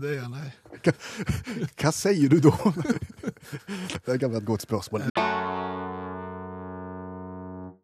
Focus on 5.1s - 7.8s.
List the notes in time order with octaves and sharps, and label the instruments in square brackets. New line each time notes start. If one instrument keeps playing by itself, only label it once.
[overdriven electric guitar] F#2 [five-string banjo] A3 F#4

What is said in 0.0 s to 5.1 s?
det er gjerne Hva, hva sier du da? Det kan være et godt spørsmål.